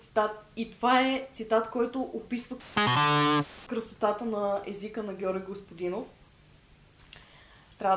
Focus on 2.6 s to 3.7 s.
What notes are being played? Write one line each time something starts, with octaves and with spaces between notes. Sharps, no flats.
G#3
B2
D3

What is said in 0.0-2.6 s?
цитат. И това е цитат, който описва